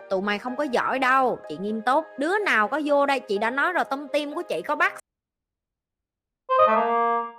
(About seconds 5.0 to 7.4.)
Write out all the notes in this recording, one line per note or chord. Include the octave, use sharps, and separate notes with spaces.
C5
D#5
A3
A#3